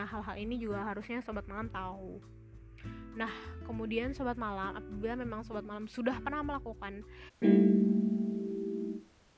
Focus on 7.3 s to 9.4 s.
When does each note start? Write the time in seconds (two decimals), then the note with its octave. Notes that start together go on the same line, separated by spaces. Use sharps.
7.42 G3 A3 A#3 D#4 E4 G4